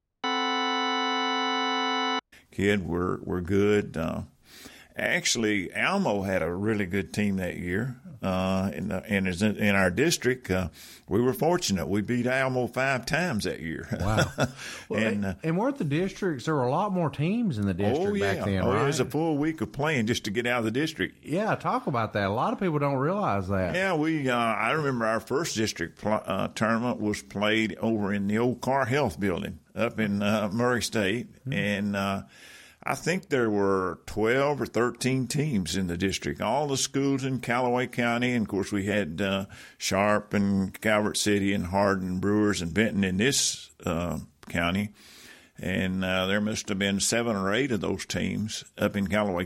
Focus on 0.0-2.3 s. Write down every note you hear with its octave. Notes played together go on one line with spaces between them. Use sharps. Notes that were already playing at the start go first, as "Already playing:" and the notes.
C4 A4 F#5 B5